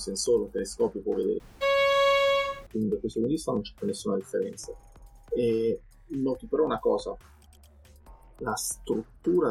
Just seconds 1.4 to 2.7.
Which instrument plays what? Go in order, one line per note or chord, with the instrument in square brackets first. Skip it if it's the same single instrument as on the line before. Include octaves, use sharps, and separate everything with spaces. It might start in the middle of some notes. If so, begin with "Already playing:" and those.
[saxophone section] C#5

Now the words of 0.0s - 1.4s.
sensore, un telescopio può vedere,